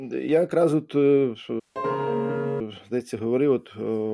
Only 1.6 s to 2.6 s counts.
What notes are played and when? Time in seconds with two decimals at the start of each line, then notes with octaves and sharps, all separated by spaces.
1.76 C5
1.84 C#3 A#4
2.07 A#3
2.29 C#3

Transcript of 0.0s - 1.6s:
Я якраз от е,